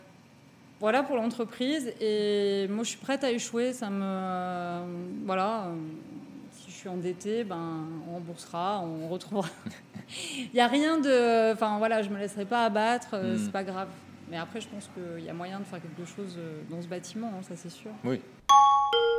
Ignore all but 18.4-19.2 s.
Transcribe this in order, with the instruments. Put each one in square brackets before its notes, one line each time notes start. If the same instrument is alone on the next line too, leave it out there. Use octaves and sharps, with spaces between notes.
[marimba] G#5 [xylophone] C#6
[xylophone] A#4